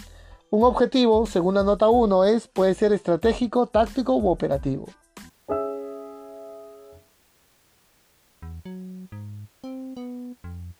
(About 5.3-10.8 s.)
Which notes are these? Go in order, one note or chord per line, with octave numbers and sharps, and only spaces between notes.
C#4 G#4 E5 E6
E2
F#3
G#2
C4
B3
F2